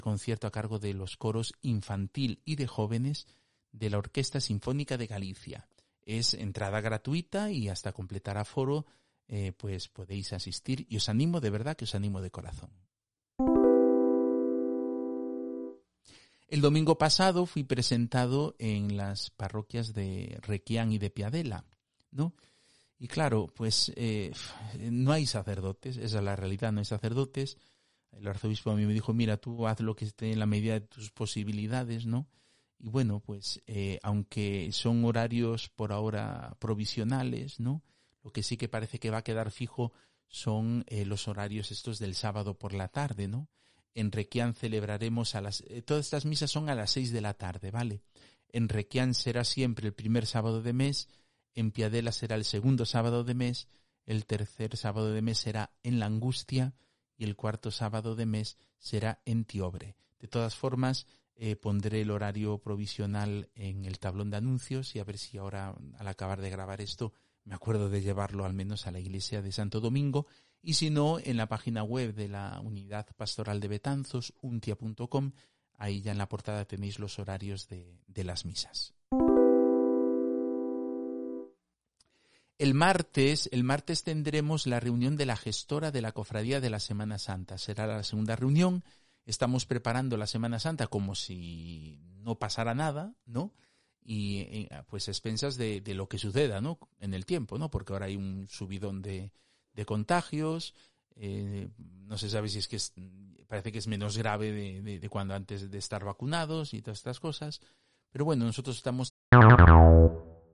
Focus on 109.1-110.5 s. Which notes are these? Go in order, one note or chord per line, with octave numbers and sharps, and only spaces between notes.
B2
A2
B2
F2
E2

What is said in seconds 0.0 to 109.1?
concierto a cargo de los coros infantil y de jóvenes de la Orquesta Sinfónica de Galicia. Es entrada gratuita y hasta completar aforo, eh, pues podéis asistir y os animo de verdad que os animo de corazón. El domingo pasado fui presentado en las parroquias de Requián y de Piadela, ¿no? Y claro, pues eh, no hay sacerdotes, esa es la realidad, no hay sacerdotes. El arzobispo a mí me dijo, mira, tú haz lo que esté en la medida de tus posibilidades, ¿no? Y bueno, pues eh, aunque son horarios por ahora provisionales, ¿no? Lo que sí que parece que va a quedar fijo son eh, los horarios estos del sábado por la tarde, ¿no? En Requián celebraremos a las... Eh, todas estas misas son a las seis de la tarde, ¿vale? En Requián será siempre el primer sábado de mes, en Piadela será el segundo sábado de mes, el tercer sábado de mes será en La Angustia y el cuarto sábado de mes será en Tiobre. De todas formas, eh, pondré el horario provisional en el tablón de anuncios y a ver si ahora, al acabar de grabar esto, me acuerdo de llevarlo al menos a la iglesia de Santo Domingo y si no, en la página web de la Unidad Pastoral de Betanzos, untia.com, ahí ya en la portada tenéis los horarios de, las misas. El martes, el martes tendremos la reunión de la gestora de la cofradía de la Semana Santa. Será la segunda reunión estamos preparando la Semana Santa como si no pasara nada, ¿no? Y eh, pues expensas de, de lo que suceda, ¿no? En el tiempo, ¿no? Porque ahora hay un subidón de, de contagios, eh, no se sabe si es que es, parece que es menos grave de, de, cuando antes de estar vacunados y todas estas cosas. Pero bueno, nosotros estamos